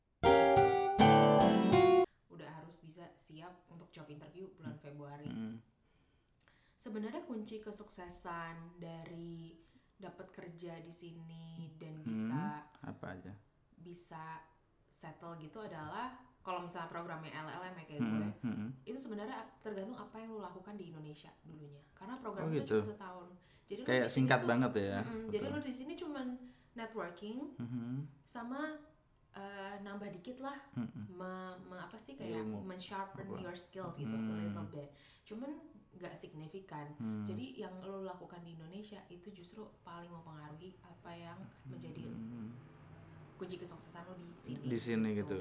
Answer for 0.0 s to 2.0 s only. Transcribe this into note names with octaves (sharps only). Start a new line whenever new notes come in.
C#4 G4 A#4 F5
G4 F#5
A2 D3 B3 A4 D5 G5
F#3 G3 A3 C4 E4
F4 F#4